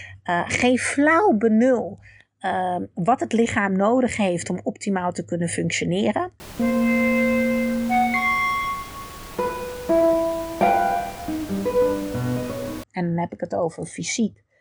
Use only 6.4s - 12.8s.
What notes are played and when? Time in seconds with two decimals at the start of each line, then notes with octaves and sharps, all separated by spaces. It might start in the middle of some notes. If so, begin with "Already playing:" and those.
6.59 A#3 C5
7.89 F#5
8.14 C#6 C7
9.39 B4
9.89 E4
10.61 B4 F5 G5
11.28 D#4
11.49 G3
11.65 B4
11.82 D4
12.14 B2
12.36 D#5
12.49 C#5
12.68 D#4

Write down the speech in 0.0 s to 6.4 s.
Uh, geen flauw benul uh, wat het lichaam nodig heeft om optimaal te kunnen functioneren.